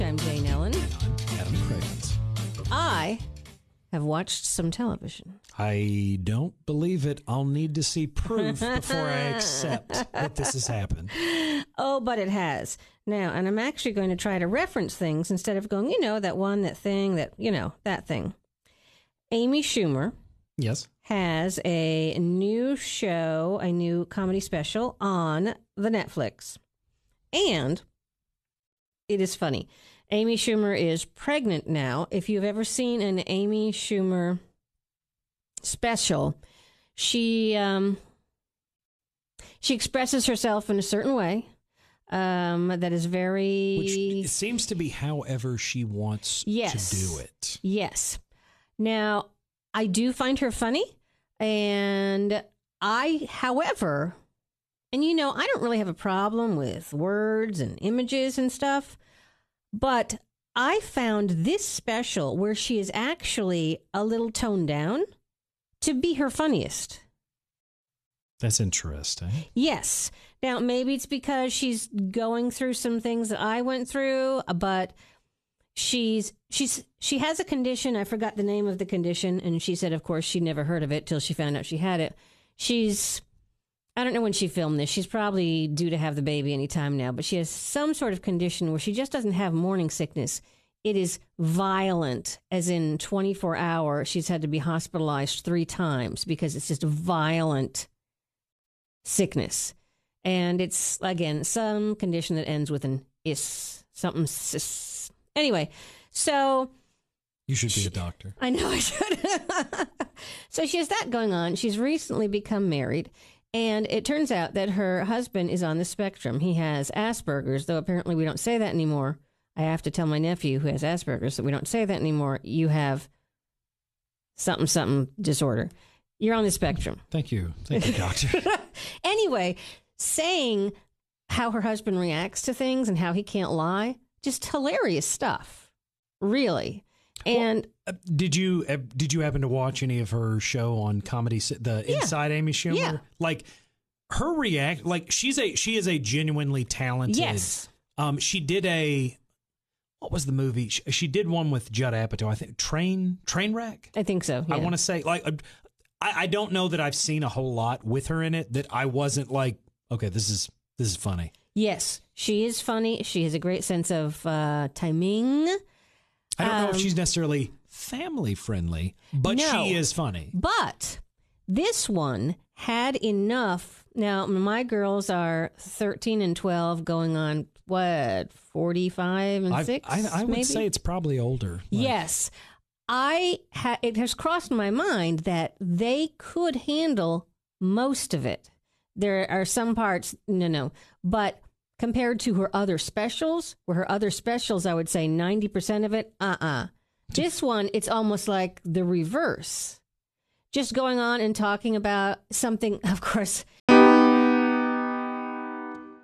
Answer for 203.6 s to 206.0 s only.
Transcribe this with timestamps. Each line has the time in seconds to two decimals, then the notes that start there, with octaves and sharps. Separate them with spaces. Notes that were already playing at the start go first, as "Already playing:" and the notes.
203.69 B3 D#4 G4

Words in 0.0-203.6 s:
I'm Jane Ellen. Adam Cravens. I have watched some television. I don't believe it. I'll need to see proof before I accept that this has happened. Oh, but it has. Now, and I'm actually going to try to reference things instead of going, you know, that one, that thing, that, you know, that thing. Amy Schumer Yes. Has a new show, a new comedy special on the Netflix. And it is funny. Amy Schumer is pregnant now. If you've ever seen an Amy Schumer special, she um she expresses herself in a certain way um that is very Which it seems to be however she wants Yes. to do it. Yes. Now, I do find her funny. And I, however, and you know, I don't really have a problem with words and images and stuff, but I found this special where she is actually a little toned down to be her funniest. That's interesting. Yes. Now, maybe it's because she's going through some things that I went through, but she's she's she has a condition. I forgot the name of the condition, and she said, of course, she never heard of it till she found out she had it. She's I don't know when she filmed this. She's probably due to have the baby anytime now, but she has some sort of condition where she just doesn't have morning sickness. It is violent, as in 24 hour. She's had to be hospitalized three times because it's just violent sickness. And it's, again, some condition that ends with an is, something sis. Anyway, so You should be a doctor. I know I should. so she has that going on. She's recently become married. And it turns out that her husband is on the spectrum. He has Asperger's, though apparently we don't say that anymore. I have to tell my nephew who has Asperger's that we don't say that anymore. You have something, something disorder. You're on the spectrum. Thank you. Thank you, doctor. Anyway, saying how her husband reacts to things and how he can't lie, just hilarious stuff. Really. And Uh, did you uh, did you happen to watch any of her show on comedy the Yeah. Inside Amy Schumer? Yeah. Like her react like she's a she is a genuinely talented yes. Um, she did a what was the movie? She, she did one with Judd Apatow. I think Train Trainwreck. I think so. I want to say like uh, I, I don't know that I've seen a whole lot with her in it that I wasn't like okay this is this is funny. Yes, she is funny. She has a great sense of uh, timing, I don't know if Um, she's necessarily family friendly, but No. she is funny. but this one had enough. Now, my girls are 13 and 12, going on what, 45 and I, 6? I, I would maybe? say it's probably older. Like, Yes. I ha- it has crossed my mind that they could handle most of it. There are some parts, no, no, but compared to her other specials, where her other specials, I would say 90% of it, uh uh This one, it's almost like the reverse. Just going on and talking about something, of course,